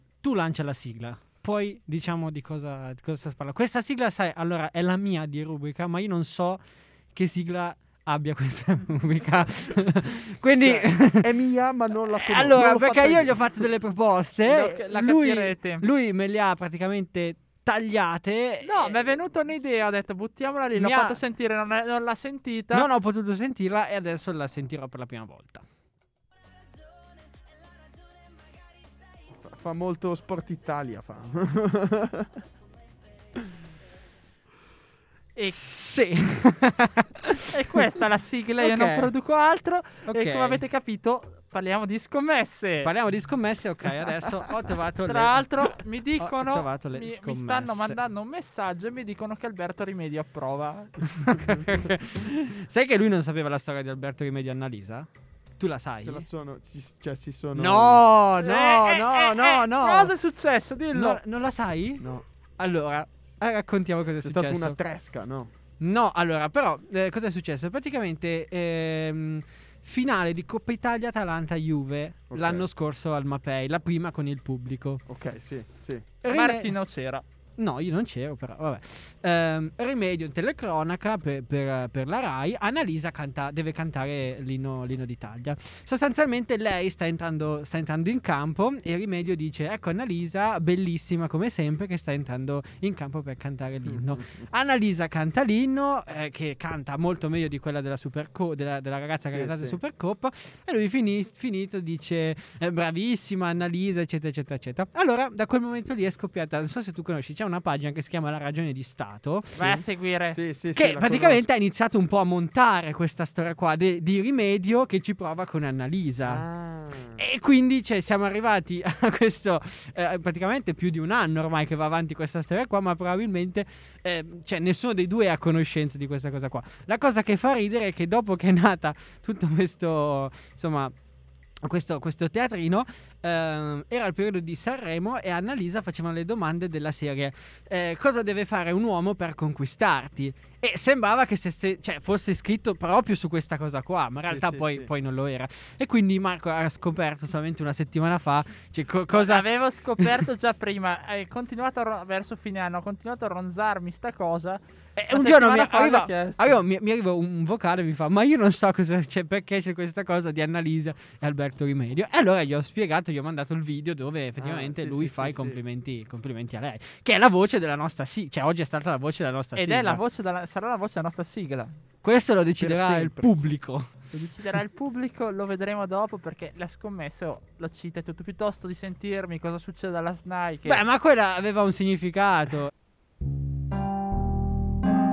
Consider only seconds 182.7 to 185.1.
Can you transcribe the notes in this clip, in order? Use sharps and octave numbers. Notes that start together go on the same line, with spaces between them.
C#2 C#3
G3 F4
D#1 B2
F#3 G#3 C4